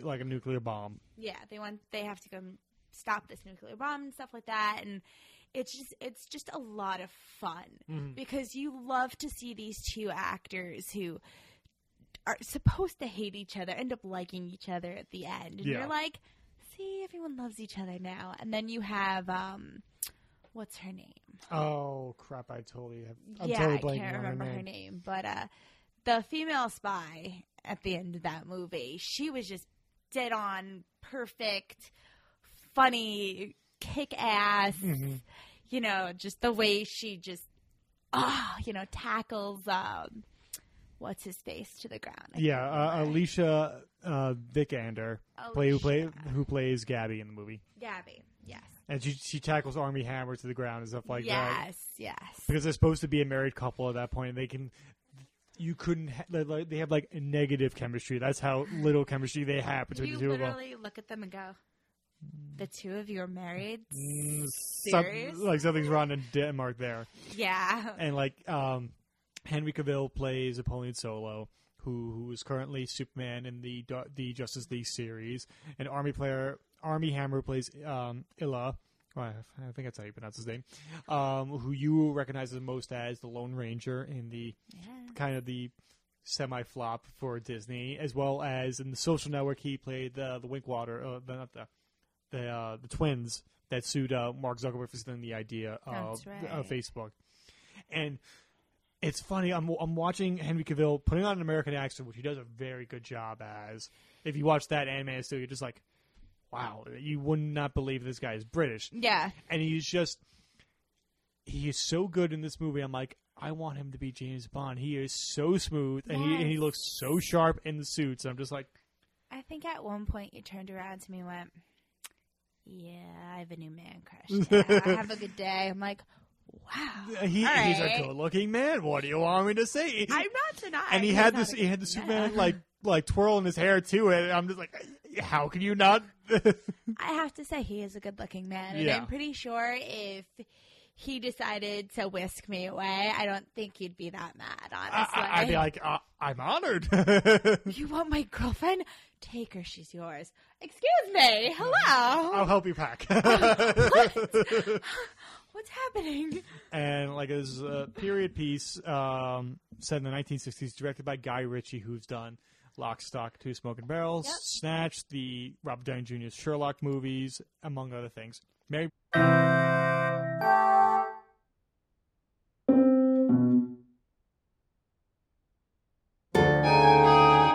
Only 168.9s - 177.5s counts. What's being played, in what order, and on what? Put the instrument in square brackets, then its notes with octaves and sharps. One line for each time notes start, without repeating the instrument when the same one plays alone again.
[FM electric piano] C3 E3 A#6 [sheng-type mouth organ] C5 F#5 D6 [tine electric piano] E5 G6
[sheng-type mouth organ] A3 G4 A4 [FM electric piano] G5
[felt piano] C4
B2
[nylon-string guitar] D2 A4 [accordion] F3
[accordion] C#3 D#4 G5 [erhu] G#5
[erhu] G#4